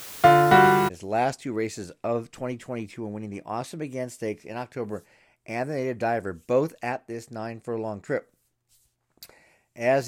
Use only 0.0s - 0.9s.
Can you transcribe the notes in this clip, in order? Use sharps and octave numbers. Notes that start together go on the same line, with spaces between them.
D3 F4
G3 F#4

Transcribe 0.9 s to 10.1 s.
his last two races of 2022 and winning the Awesome Again Stakes in October and the Native Diver, both at this nine furlong trip. As